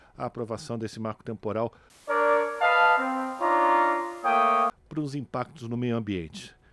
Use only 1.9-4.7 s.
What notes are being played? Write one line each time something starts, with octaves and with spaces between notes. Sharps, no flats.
D4 A#4 C#5 D5
B4 D#5 F5 A5
C4
D4 D#4 F4 C#5 A#5 D6
A3 A#3 C#5 G5 D#6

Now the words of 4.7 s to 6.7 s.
para os impactos no meio ambiente.